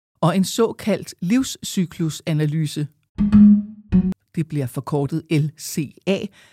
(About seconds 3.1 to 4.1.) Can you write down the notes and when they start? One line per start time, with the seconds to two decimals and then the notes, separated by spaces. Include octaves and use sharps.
3.18 G#3
3.32 G#3
3.92 F#3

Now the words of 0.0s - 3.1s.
Og en såkaldt livscyklusanalyse,